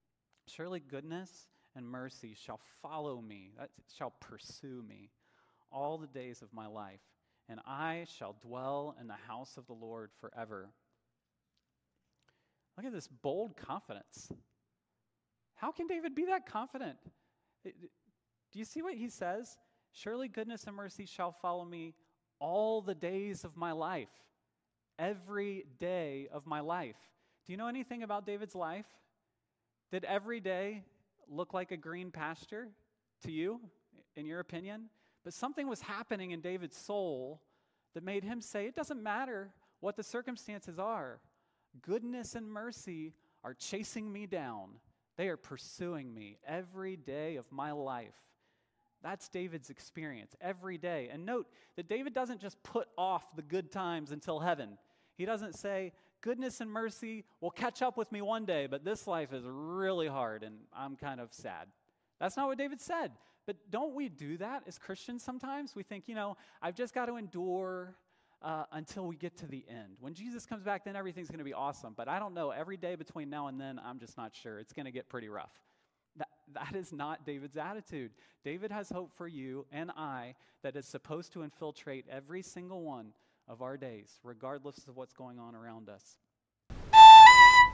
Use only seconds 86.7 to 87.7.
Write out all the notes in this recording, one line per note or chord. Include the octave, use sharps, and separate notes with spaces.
A5
B5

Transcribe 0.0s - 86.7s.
Surely goodness and mercy shall follow me, that shall pursue me all the days of my life, and I shall dwell in the house of the Lord forever. Look at this bold confidence. How can David be that confident? Do you see what he says? Surely goodness and mercy shall follow me all the days of my life, every day of my life. Do you know anything about David's life? Did every day look like a green pasture to you, in your opinion? But something was happening in David's soul that made him say, It doesn't matter what the circumstances are, goodness and mercy are chasing me down. They are pursuing me every day of my life. That's David's experience every day. And note that David doesn't just put off the good times until heaven. He doesn't say, Goodness and mercy will catch up with me one day, but this life is really hard and I'm kind of sad. That's not what David said. But don't we do that as Christians sometimes? We think, you know, I've just got to endure uh, until we get to the end. When Jesus comes back, then everything's going to be awesome. But I don't know. Every day between now and then, I'm just not sure. It's going to get pretty rough. That, that is not David's attitude. David has hope for you and I that is supposed to infiltrate every single one of our days, regardless of what's going on around us.